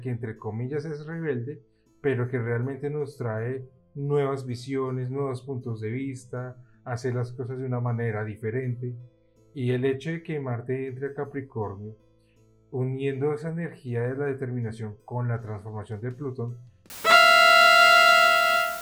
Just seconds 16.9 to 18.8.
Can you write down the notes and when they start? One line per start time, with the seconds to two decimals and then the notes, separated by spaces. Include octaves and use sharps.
17.05 E5 F5